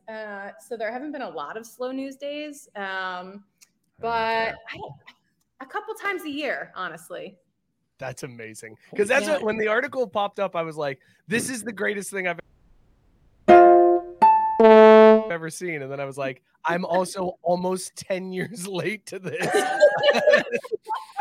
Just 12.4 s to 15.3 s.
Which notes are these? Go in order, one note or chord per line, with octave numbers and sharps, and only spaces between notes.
F4 C5 D#5
A5
A3